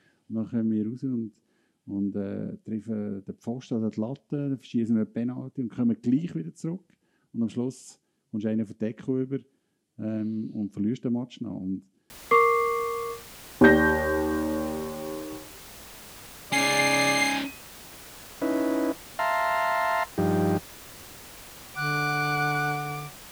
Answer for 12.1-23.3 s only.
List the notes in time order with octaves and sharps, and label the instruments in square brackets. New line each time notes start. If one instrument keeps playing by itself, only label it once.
[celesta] A#4 C#6 D6 C7
[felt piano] D#2 G4 D5 G6 A#6
[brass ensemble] C#3 D5 [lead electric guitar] C#4 D#4 [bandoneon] G#5 [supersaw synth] C7
[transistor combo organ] C#4 D#4 E4 B4
E5 F5 A5 A#5 C6
G2 F3 D#4 G4
[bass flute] D3 [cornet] F#5 [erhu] D6 [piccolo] F#6